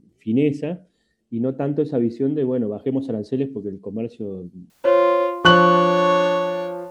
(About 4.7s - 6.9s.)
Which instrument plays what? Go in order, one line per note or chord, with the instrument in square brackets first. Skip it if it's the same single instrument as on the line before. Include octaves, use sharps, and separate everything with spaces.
[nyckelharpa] F4 [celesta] C5 C#5
[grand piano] F3 F#6 F#7 [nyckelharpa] D4 C#5 [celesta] C#6